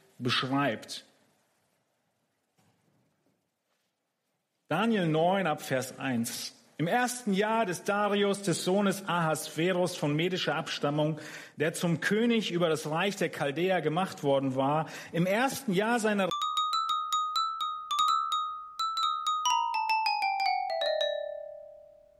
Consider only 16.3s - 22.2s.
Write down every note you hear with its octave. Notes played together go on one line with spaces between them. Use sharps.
D6
D#6
D#6
E6
D#6
D#6
E6
D#6
D6
D#6
E6
D#6
E6
E6
D#6
D#6
B5
A#5
A5
A5
G#5
G5
G5
F#5
E5
D5
D#5
D5